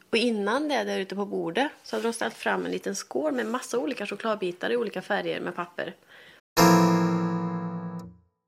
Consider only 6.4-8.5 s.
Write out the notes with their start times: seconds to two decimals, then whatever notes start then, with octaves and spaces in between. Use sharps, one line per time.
6.57 A2 E3 F3 A#3 C4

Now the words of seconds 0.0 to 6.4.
Och innan det, där ute på bordet, så hade de ställt fram en liten skål med massa olika chokladbitar i olika färger med papper.